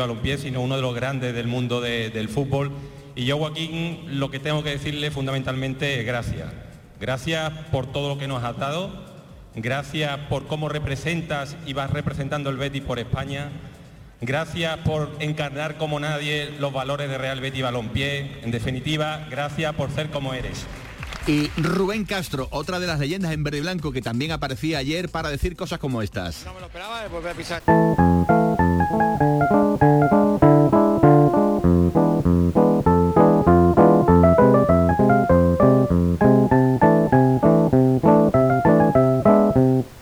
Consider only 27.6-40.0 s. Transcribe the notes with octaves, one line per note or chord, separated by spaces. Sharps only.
E3 A3 A5
F2 G#5
E3 A3 F5
F2 A5
G#5
E3 A3
G#5
D3 G#5
F5
G#3 D4
D3 G#5
F5
G#3 D4
D3 E4
G#3 D4 E4
D3 F4
G#3 D4
F2
E3 G#3 B3 D4
F2
E3 G#3 B3 D4
F2 A4
E3 G#3 B3 D4 G#4
F2 F4
E3 G#3 B3 D4 F4
F2 A4
E5
C3 G#3 B4
D5
F2 E5
G#5
C3 G#3
F5
F2 C5
C3 G#3 D5
F2
C3 G#3 G#5
C3 A5
E3 A3 D4 A5
C3 G#5
E3 A3 D4
C3
E3 A3 D4
C3 E5
F5
E3 A3 D4 A5
G#5
C3 E5
G#3 B3 D4 E5
C3